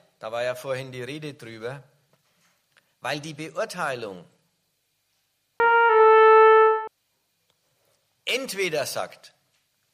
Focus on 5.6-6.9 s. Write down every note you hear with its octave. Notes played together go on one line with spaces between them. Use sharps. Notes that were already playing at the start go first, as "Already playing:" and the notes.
Already playing: A#4
A4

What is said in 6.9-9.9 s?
entweder sagt,